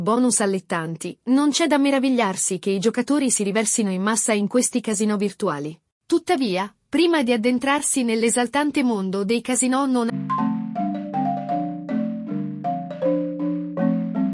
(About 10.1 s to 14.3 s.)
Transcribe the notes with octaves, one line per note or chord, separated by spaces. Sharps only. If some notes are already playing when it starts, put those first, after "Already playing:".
Already playing: D3 G3 C4
C6
F3 A3 C4 A5
G3 D4 F5
D5
D3 G3 C4 G5
F5
D5
F3 D4 F5
F3 A3 C4 D5
D3 G3 D4
F3 C4 F5
D5
F3 D4 C5
F3 D4
F3 A3 C4
G3 C4